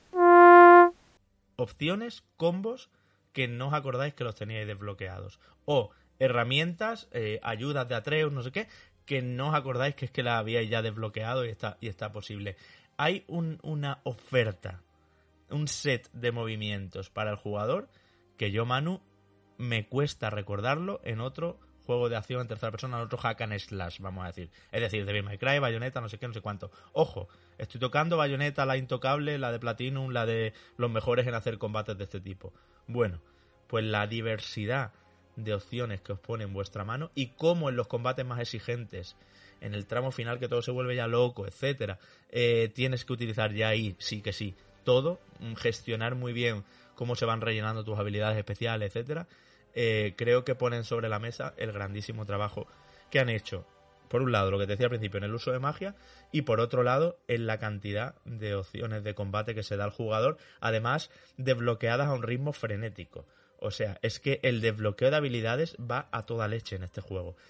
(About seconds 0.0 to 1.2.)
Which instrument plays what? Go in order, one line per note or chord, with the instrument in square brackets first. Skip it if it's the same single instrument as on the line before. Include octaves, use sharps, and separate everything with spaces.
[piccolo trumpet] F4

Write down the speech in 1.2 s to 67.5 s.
opciones, combos, que no os acordáis que los teníais desbloqueados. O herramientas, eh, ayudas de Atreus, no sé qué, que no os acordáis que es que la habíais ya desbloqueado y está, y está posible. Hay una oferta, un set de movimientos para el jugador que yo, Manu, me cuesta recordarlo en otro juego de acción en tercera persona, en otro hack and slash, vamos a decir. Es decir, de My Cry, Bayonetta, no sé qué, no sé cuánto. Ojo, estoy tocando Bayonetta, la intocable, la de Platinum, la de los mejores en hacer combates de este tipo. Bueno, pues la diversidad de opciones que os pone en vuestra mano y cómo en los combates más exigentes, en el tramo final que todo se vuelve ya loco, etcétera, eh, tienes que utilizar ya ahí, sí que sí, todo, mm, gestionar muy bien cómo se van rellenando tus habilidades especiales, etcétera, eh, creo que ponen sobre la mesa el grandísimo trabajo que han hecho. Por un lado, lo que te decía al principio, en el uso de magia, y por otro lado, en la cantidad de opciones de combate que se da al jugador, además desbloqueadas a un ritmo frenético. O sea, es que el desbloqueo de habilidades va a toda leche en este juego.